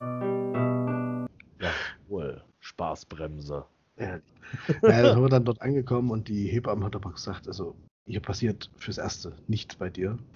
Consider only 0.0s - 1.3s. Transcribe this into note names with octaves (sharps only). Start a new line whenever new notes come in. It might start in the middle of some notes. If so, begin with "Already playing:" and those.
Already playing: B2 D5
G3
B2 E5
D4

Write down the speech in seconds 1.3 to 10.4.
Ja, wohl. Spaßbremse. Ja, naja, dann haben wir dann dort angekommen und die Hebamme hat aber gesagt, also hier passiert fürs Erste nichts bei dir.